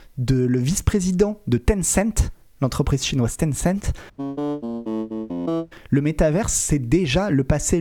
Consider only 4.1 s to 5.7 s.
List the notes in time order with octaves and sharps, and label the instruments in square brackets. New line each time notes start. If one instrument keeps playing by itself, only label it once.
[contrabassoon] C#3
D3
A#2
A2
A2
F2
E3